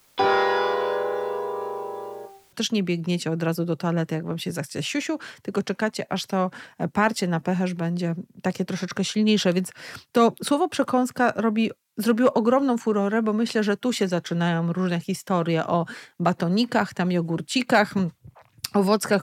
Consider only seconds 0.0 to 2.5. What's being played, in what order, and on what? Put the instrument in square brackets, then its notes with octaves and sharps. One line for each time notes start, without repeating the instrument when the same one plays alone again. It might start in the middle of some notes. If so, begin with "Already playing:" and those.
[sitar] A#2 G#3 [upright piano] G4 [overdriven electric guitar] B4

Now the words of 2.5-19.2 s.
też nie biegniecie od razu do toalety, jak wam się zachce siusiu, tylko czekacie, aż to e, parcie na pechę będzie takie troszeczkę silniejsze, więc to słowo przekąska robi zrobiło ogromną furorę, bo myślę, że tu się zaczynają różne historie o batonikach, tam jogurcikach, owockach,